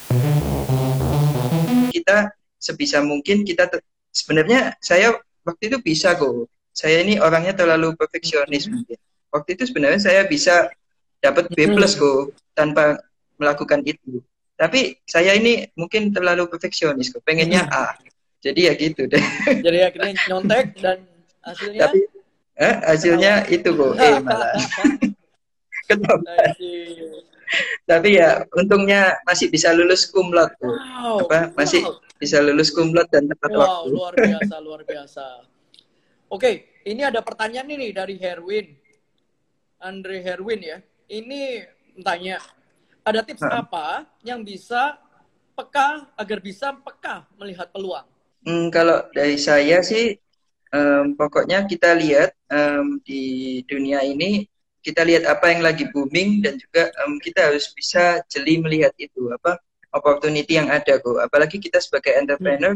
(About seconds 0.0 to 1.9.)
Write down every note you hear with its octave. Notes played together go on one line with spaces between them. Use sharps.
B2
D3
C#2
C3
D#2
D3
B2
E3
B3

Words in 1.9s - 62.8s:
kita sebisa mungkin kita sebenarnya saya waktu itu bisa kok. Saya ini orangnya terlalu perfeksionis hmm. mungkin. Waktu itu sebenarnya saya bisa dapat B plus kok tanpa melakukan itu. Tapi saya ini mungkin terlalu perfeksionis kok. Pengennya A. Jadi ya gitu deh. Jadi akhirnya nyontek dan hasilnya Tapi eh, hasilnya itu kok E malah. Tapi ya untungnya masih bisa lulus kumlot. Wow, apa masih wow bisa lulus kumlot dan tepat wow, waktu. luar biasa, luar biasa. Oke, ini ada pertanyaan nih dari Herwin. Andre Herwin ya. Ini tanya, ada tips apa yang bisa peka agar bisa peka melihat peluang? Hmm, kalau dari saya sih, um, pokoknya kita lihat um, di dunia ini kita lihat apa yang lagi booming dan juga um, kita harus bisa jeli melihat itu apa opportunity yang ada kok. Apalagi kita sebagai entrepreneur